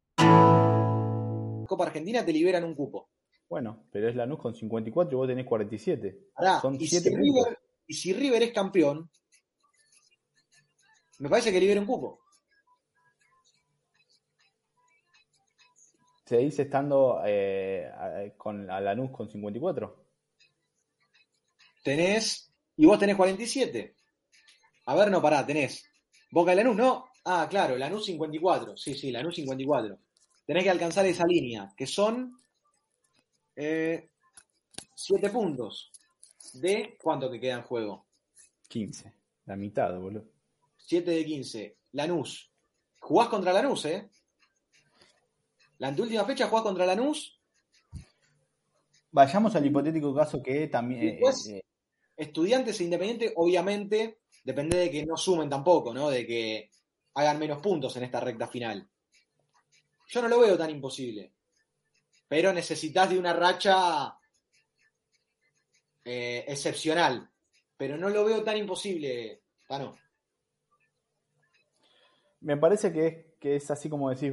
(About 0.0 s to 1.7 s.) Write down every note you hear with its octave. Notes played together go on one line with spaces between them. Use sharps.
A2 E3 A3 B3 C#4 E4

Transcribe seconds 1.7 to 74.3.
Copa Argentina, te liberan un cupo. Bueno, pero es Lanús con 54 y vos tenés 47. Pará, Son y, si siete puntos. River, y si River es campeón, me parece que libera un cupo. ¿Seguís estando eh, a- con a Lanús con 54? Tenés, y vos tenés 47. A ver, no, pará, tenés. Boca y Lanús, ¿no? Ah, claro, Lanús 54. Sí, sí, Lanús 54. Tenés que alcanzar esa línea, que son 7 puntos. ¿De cuánto que queda en juego? 15. La mitad, boludo. 7 de 15. Lanús. Jugás contra Lanús, ¿eh? La anteúltima fecha jugás contra Lanús. Vayamos al hipotético caso que también. eh, Después- eh, Estudiantes e Independiente, obviamente, depende de que no sumen tampoco, ¿no? De que hagan menos puntos en esta recta final. Yo no lo veo tan imposible. Pero necesitas de una racha eh, excepcional. Pero no lo veo tan imposible, Tano. me parece que que es así como decís